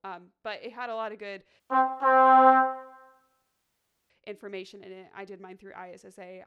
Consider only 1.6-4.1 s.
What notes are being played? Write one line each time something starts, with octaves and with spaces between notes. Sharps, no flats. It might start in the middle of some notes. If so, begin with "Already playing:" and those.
C4
C4